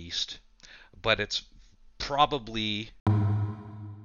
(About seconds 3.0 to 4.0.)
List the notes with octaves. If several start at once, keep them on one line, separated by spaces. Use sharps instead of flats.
G#2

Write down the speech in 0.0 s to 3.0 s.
East. But it's probably,